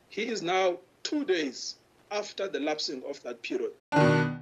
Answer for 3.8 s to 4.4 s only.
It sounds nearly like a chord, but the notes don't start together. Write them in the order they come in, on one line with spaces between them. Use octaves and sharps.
D4 D#3 B2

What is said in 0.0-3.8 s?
He is now 2 days after the lapsing of that period.